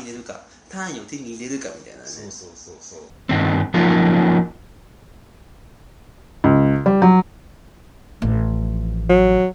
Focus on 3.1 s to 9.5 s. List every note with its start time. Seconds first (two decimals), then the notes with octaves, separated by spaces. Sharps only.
3.29 G2 D#3 C4
3.74 F3 F#3 A#3 C#4 D#4 F4
6.44 C#2
6.86 G3
7.02 F#3
8.22 A1 F3
9.09 F#3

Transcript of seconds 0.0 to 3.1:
うん手に入れるか。単位を手に入れるかみたいなね。そうそうそうそう。